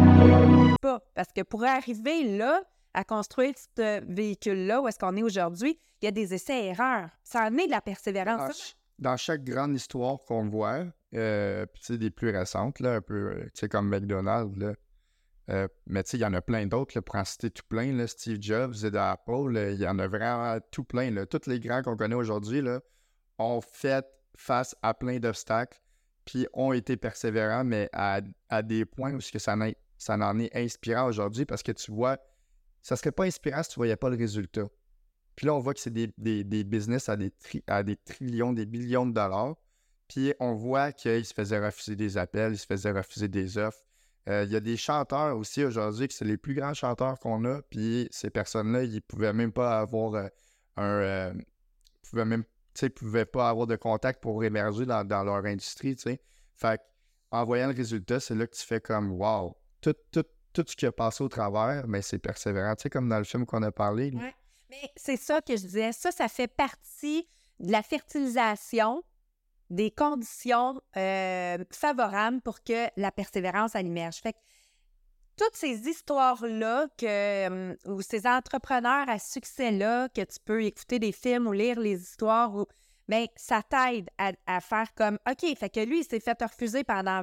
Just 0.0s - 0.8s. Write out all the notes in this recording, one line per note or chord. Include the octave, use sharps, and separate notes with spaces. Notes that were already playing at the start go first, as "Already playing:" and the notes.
Already playing: F#2 D#3 B3
C#6
B5